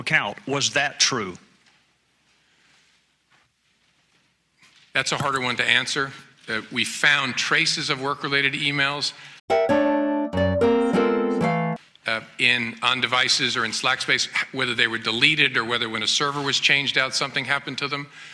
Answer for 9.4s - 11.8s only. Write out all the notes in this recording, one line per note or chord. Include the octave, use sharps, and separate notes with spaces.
A#4 E5 F#5 G5
A3 D4 C#5
F#2 D5
A#3 C4 A#4
G#3 B3 C4 F4 A4 A#4
E3 A3 F5